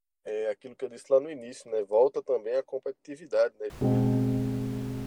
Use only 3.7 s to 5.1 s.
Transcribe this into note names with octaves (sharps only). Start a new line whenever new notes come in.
B2 G#3 C4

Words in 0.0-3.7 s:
é aquilo que eu disse lá no início, né? Volta também a competitividade, né?